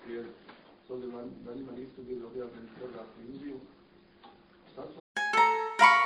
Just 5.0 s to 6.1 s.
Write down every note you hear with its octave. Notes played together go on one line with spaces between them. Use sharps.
G#5
A4 A#5
A#4 F5 B5 C#6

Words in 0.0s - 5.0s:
slijedi, s obzirom da njima nisu bili objavljeni predrati Indiju, šta su